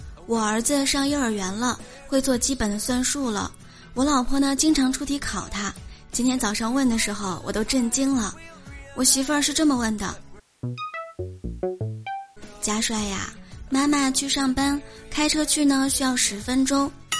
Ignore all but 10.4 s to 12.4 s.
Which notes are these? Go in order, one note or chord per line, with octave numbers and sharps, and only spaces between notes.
B2
D#6
E5
F#2
A#1
F#3
A2
G5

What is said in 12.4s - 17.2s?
贾帅呀，妈妈去上班，开车去呢需要十分钟，